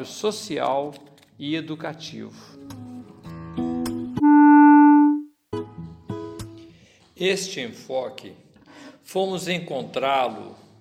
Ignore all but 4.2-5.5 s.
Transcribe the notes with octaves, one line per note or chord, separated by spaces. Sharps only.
D4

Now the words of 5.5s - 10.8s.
Este enfoque fomos encontrá-lo